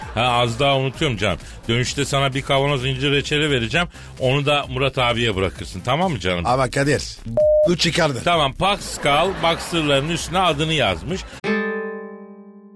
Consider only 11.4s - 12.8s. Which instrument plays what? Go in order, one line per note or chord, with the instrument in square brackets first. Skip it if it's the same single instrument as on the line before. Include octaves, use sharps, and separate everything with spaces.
[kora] G3 G#3 A4